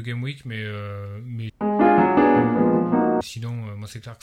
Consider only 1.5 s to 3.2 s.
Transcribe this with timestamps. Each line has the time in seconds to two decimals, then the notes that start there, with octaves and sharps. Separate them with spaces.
1.61 G#3
1.79 D4 F4 G#4
1.98 F#3
2.17 B3 D4 G#4
2.36 A#2
2.54 F3 G#3 B3
2.73 F3
2.92 A#3 D#4 F#4